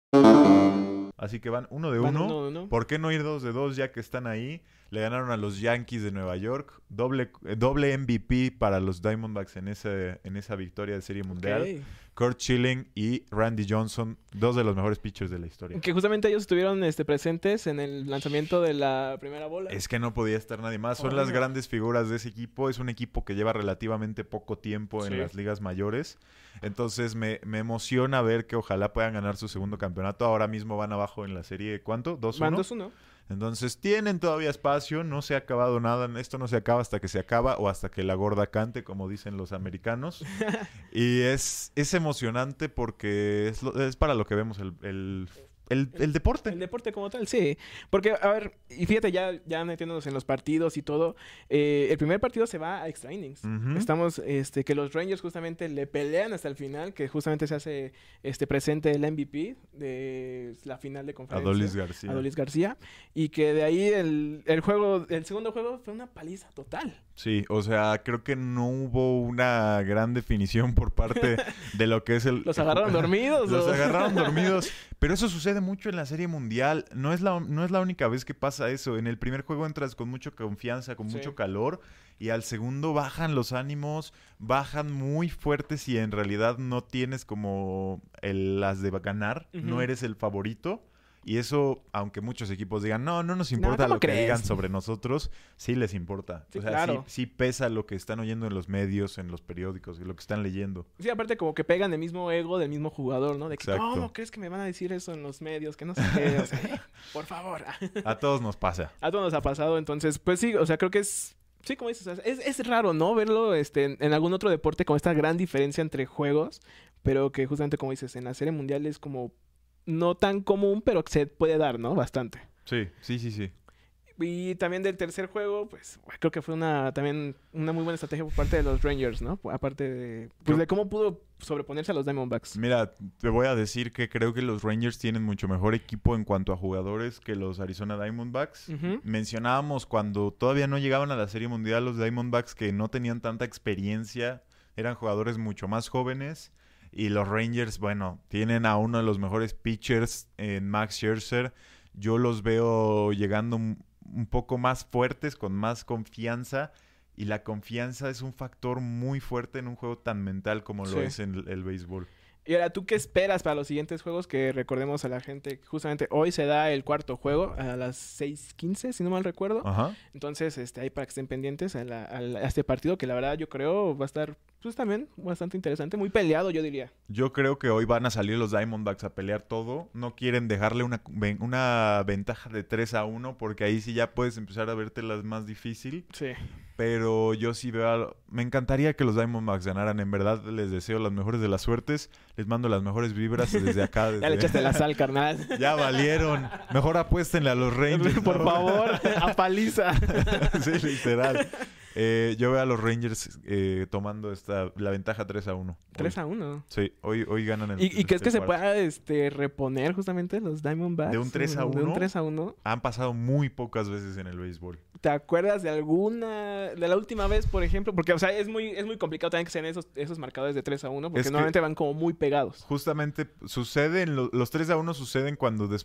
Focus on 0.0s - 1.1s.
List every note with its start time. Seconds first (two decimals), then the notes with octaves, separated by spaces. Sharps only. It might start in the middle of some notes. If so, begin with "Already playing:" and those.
0.13 C#3
0.23 A2
0.34 D3
0.44 G2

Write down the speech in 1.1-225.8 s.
Así que van uno de Van uno. uno de uno. ¿Por qué no ir dos de dos ya que están ahí? Le ganaron a los Yankees de Nueva York. Doble, eh, doble MVP para los Diamondbacks en, ese, en esa victoria de Serie Mundial. Kurt Schilling y Randy Johnson, dos de los mejores pitchers de la historia. Que justamente ellos estuvieron este, presentes en el lanzamiento de la primera bola. Es que no podía estar nadie más. Son las grandes figuras de ese equipo. Es un equipo que lleva relativamente poco tiempo en Sí. las ligas mayores. Entonces me, me emociona ver que ojalá puedan ganar su segundo campeonato. Ahora mismo van abajo en la serie. ¿Cuánto? ¿2-1? Van 2-1. Entonces tienen todavía espacio. No se ha acabado nada. Esto no se acaba hasta que se acaba o hasta que la gorda cante, como dicen los americanos. y es, es emocionante porque es, lo- es para lo que vemos el, el, el- el deporte. El deporte como tal, sí. Porque, a ver, y fíjate, ya, ya metiéndonos en los partidos y todo, eh, el primer partido se va a extra innings. Estamos, este, que los Rangers justamente le pelean hasta el final, que justamente se hace este presente el MVP de la final de conferencia. Adolis García. Adolis García. Y que de ahí el, el juego, el segundo juego fue una paliza total. Sí, o sea, creo que no hubo una gran definición por parte de lo que es el... ¿Los agarraron dormidos? Los agarraron dormidos. Pero eso sucede mucho en la Serie Mundial. No es, la, no es la única vez que pasa eso. En el primer juego entras con mucha confianza, con Sí. mucho calor. Y al segundo bajan los ánimos, bajan muy fuertes y en realidad no tienes como el, las de ganar. No eres el favorito. Y eso, aunque muchos equipos digan, no, no nos importa ¿cómo lo que digan sobre nosotros, sí les importa. Sí, o sea, claro. sí, sí pesa lo que están oyendo en los medios, en los periódicos, y lo que están leyendo. Sí, aparte como que pegan el mismo ego del mismo jugador, ¿no? De que, Exacto. ¿cómo crees que me van a decir eso en los medios? Que no sé qué. O sea, por favor. A todos nos pasa. A todos nos ha pasado, entonces, pues sí, o sea, creo que es... Sí, como dices, o sea, es, es raro, ¿no? Verlo este, en, en algún otro deporte con esta gran diferencia entre juegos, pero que justamente, como dices, en la serie mundial es como no tan común, pero que se puede dar, ¿no? Bastante. Sí, sí, sí, sí. Y también del tercer juego, pues creo que fue una también una muy buena estrategia por parte de los Rangers, ¿no? Aparte de, pues, de cómo pudo sobreponerse a los Diamondbacks. Mira, te voy a decir que creo que los Rangers tienen mucho mejor equipo en cuanto a jugadores que los Arizona Diamondbacks. Mencionábamos cuando todavía no llegaban a la Serie Mundial los Diamondbacks que no tenían tanta experiencia, eran jugadores mucho más jóvenes. Y los Rangers, bueno, tienen a uno de los mejores pitchers en Max Scherzer. Yo los veo llegando un, un poco más fuertes, con más confianza. Y la confianza es un factor muy fuerte en un juego tan mental como lo Sí. es en el, el béisbol. Y ahora, ¿tú qué esperas para los siguientes juegos? Que recordemos a la gente, justamente hoy se da el cuarto juego a las 6:15, si no mal recuerdo. Ajá. Entonces, este, ahí para que estén pendientes a, la- a la- a este partido, que la verdad yo creo va a estar pues también bastante interesante, muy peleado yo diría. Yo creo que hoy van a salir los Diamondbacks a pelear todo. No quieren dejarle una, una ventaja de 3 a 1 porque ahí sí ya puedes empezar a vértelas más difícil. Sí. Pero yo sí veo... a- Me encantaría que los Diamondbacks ganaran. En verdad les deseo las mejores de las suertes. Les mando las mejores vibras desde acá. Ya le echaste la sal, carnal. Ya valieron. Mejor apuéstenle a los Rangers. Por ¿no? favor, a paliza. sí, literal. Eh, yo veo a los Rangers eh, tomando esta, la ventaja 3 a 1. 3 a 1. Sí, hoy, hoy ganan el ¿Y, y crees que se pueda este, reponer justamente los Diamondbacks? ¿De un 3 a De un 1? 3 a 1. Han pasado muy pocas veces en el béisbol. ¿Te acuerdas de alguna, de la última vez, por ejemplo? Porque, o sea, es muy, es muy complicado también que sean esos, esos marcadores de 3 a 1, porque Es normalmente van como muy pegados. Justamente suceden, lo- los 3 a 1 suceden cuando